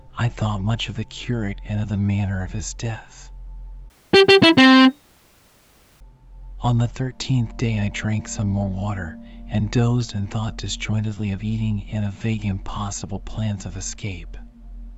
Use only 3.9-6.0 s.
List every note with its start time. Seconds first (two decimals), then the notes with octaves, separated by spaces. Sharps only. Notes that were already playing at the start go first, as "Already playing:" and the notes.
4.14 G4
4.29 G4
4.43 E4
4.58 C4